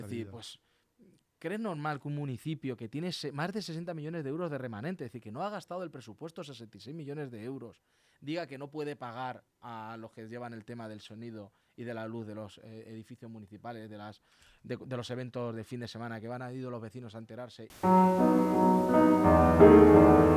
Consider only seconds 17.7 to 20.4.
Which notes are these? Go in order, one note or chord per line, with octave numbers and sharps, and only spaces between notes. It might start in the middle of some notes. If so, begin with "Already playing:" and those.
F#3
B3 D#4
F#3
B3
D#4
E2
D#3 A3 D#4 G#4
E2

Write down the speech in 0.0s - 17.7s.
Es decir, pues ¿Crees normal que un municipio que tiene más de 60 millones de euros de remanente, es decir, que no ha gastado el presupuesto 66 millones de euros, diga que no puede pagar a los que llevan el tema del sonido y de la luz de los eh, edificios municipales, de las de, los eventos de fin de semana, que van a ir los vecinos a enterarse